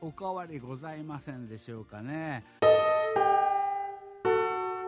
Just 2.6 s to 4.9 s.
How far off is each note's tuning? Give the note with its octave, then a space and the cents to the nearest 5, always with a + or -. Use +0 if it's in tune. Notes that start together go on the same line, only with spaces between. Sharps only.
A4 +0 D#5 +0
G4 +30 G5 -25
F#4 +0 A4 +25